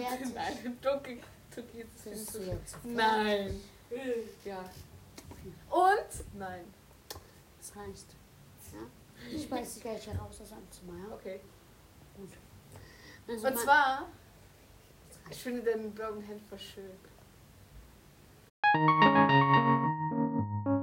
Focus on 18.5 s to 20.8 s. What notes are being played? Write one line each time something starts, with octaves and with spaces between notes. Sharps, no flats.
G#5
D#3 A#5
C#6
G#3 C#4 A#5
G#5
C#3 A#5
C#6
A#3 C#4 A#5
D#3
A#3 C#4
G#2
C#4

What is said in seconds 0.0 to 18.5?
fertig? nein, dunkel Türkis. Nein. Ja. Und? Nein. Das heißt, ja, ich weiß die gleich heraus aus Amtsmeier. Okay. Gut. Also Und zwar, ich finde deinen blauen Hemd voll schön.